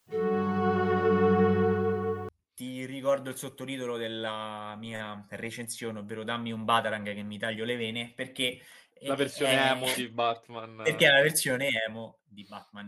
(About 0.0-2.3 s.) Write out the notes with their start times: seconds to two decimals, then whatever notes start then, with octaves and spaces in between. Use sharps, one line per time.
0.12 G2 F#3 F#4 A4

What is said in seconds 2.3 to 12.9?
ti ricordo il sottotitolo della mia recensione, ovvero dammi un Batarang che mi taglio le vene, perché La versione è, emo di Batman. Perché è la versione emo di Batman.